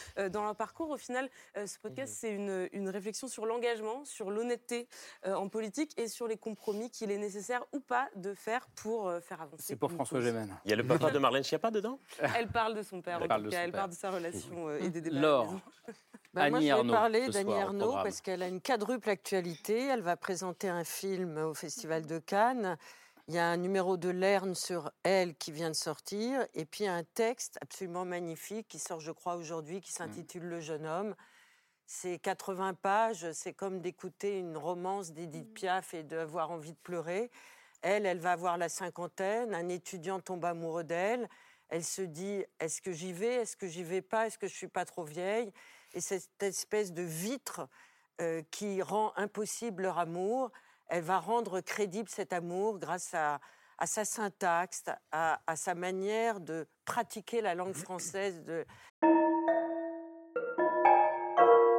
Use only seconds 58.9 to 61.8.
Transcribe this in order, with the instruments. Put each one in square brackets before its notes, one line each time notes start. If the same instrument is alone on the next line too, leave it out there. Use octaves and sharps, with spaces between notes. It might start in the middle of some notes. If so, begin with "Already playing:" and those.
[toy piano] E4 D#5 A#5
E5
B4
F4 D#5
D5 D#5 G5 G#5 A#5
F4 A#4 B4 D5 F5 C#6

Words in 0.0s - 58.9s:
euh, dans leur parcours. Au final, euh, ce podcast, c'est une, une réflexion sur l'engagement, sur l'honnêteté euh, en politique et sur les compromis qu'il est nécessaire ou pas de faire pour euh, faire avancer. C'est pour François. Gémen. Il y a le papa de Marlène Schiappa dedans? Elle parle de son père, Elle en parle tout de cas. son Elle père. parle de sa relation euh, et des débats. Laure. Bah, moi, je vais Ernaux, parler d'Annie programme. parce qu'elle a une quadruple actualité. Elle va présenter un film au Festival de Cannes. Il y a un numéro de Lerne sur elle qui vient de sortir. Et puis un texte absolument magnifique qui sort, je crois, aujourd'hui, qui s'intitule Le jeune homme. C'est 80 pages. C'est comme d'écouter une romance d'Edith Piaf et d'avoir envie de pleurer. Elle, elle va avoir la cinquantaine. Un étudiant tombe amoureux d'elle. Elle se dit est-ce que j'y vais Est-ce que j'y vais pas Est-ce que je suis pas trop vieille? Et cette espèce de vitre euh, qui rend impossible leur amour, elle va rendre crédible cet amour grâce à, à sa syntaxe, à, à sa manière de pratiquer la langue française de